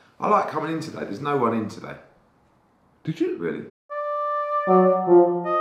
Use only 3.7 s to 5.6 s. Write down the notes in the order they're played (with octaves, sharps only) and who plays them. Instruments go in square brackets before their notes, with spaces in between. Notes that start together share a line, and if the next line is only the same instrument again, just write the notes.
[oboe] D5
[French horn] F#3
F3
[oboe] D#5